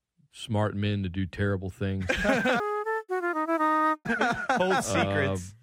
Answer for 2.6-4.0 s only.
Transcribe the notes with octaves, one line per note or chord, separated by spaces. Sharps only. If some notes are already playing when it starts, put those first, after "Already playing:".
Already playing: G#4
A4
F#4
F4
D#4
E4
D#4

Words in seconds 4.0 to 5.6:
Old secrets.